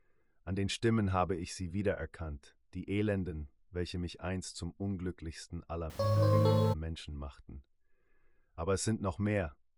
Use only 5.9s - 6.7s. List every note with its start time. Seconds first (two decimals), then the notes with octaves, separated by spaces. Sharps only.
5.99 G#2 C#5
6.16 D#3
6.22 C5
6.33 A3
6.45 A4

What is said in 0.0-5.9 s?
An den Stimmen habe ich sie wiedererkannt, die Elenden, welche mich einst zum unglücklichsten aller